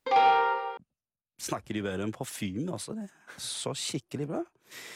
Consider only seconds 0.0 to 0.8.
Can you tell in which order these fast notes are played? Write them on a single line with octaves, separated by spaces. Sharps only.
C5 G4 A#4